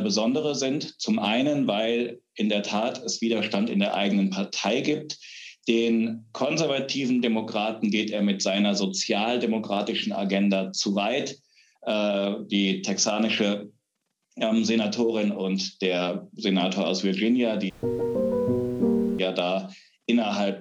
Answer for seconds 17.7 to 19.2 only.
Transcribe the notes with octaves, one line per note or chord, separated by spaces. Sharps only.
B2 A#4
A#4
G3 A#3 C5
B4
B2
G3 A#3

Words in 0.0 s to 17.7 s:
besondere sind. Zum einen, weil in der Tat es Widerstand in der eigenen Partei gibt. Den konservativen Demokraten geht er mit seiner sozialdemokratischen Agenda zu weit. Äh, die texanische ähm, Senatorin und der Senator aus Virginia, die